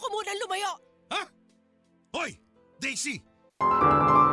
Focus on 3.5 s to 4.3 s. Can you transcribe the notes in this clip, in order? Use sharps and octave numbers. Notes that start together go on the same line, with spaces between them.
E1 C6
E6
E2 D3 D6
E6
E1 D6
C6
D6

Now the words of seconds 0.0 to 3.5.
ko muna lumayo. Ha? Hoy, Daisy!